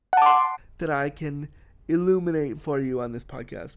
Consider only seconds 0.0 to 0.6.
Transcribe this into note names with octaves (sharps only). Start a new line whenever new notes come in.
F#5 A5 C6 D6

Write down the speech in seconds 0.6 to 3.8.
that I can illuminate for you on this podcast.